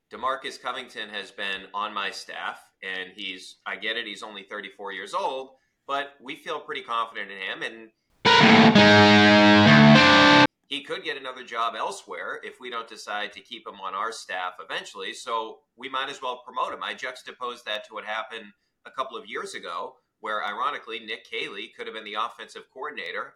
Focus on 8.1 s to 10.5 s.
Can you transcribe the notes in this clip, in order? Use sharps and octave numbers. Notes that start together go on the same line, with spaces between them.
A#4 B4
D#2 A2
G#3 D#4
D2
D4 C5